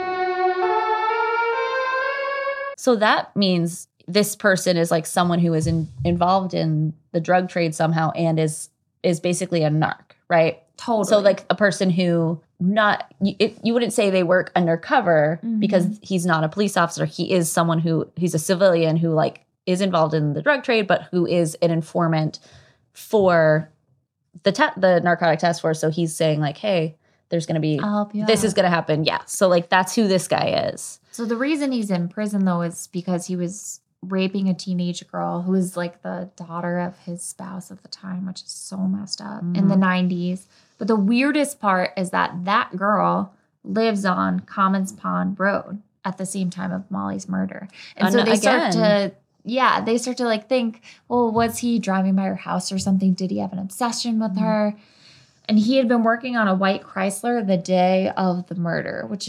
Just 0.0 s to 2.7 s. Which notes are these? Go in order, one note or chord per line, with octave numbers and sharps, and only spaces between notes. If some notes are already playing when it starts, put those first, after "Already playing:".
Already playing: F#4
A4
A#4
C5
C#5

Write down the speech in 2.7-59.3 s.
So that means this person is like someone who is in, involved in the drug trade somehow and is is basically a narc, right? Totally. So like a person who not you, it, you wouldn't say they work undercover Mhm. because he's not a police officer. He is someone who he's a civilian who like is involved in the drug trade, but who is an informant for the ta- the narcotic task force. So he's saying like, hey, there's going to be I'll help you this out. is going to happen. Yeah. So like that's who this guy is. So the reason he's in prison though is because he was raping a teenage girl who was like the daughter of his spouse at the time, which is so messed up in the mm-hmm. 90s. But the weirdest part is that that girl lives on Commons Pond Road at the same time of Molly's murder. And oh, so An- they start to yeah, they start to like think, well, was he driving by her house or something? Did he have an obsession with mm-hmm. her? And he had been working on a white Chrysler the day of the murder, which